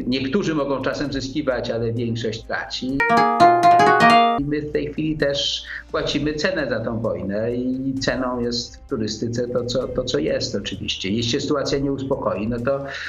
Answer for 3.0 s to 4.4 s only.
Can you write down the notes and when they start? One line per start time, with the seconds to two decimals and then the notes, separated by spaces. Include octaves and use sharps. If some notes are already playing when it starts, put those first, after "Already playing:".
Already playing: A#4
3.09 A#3
3.17 G#4
3.40 B2 F4
3.63 F4
3.71 B2
3.79 G#4
3.86 F#4
4.00 A#3 D#5
4.10 F5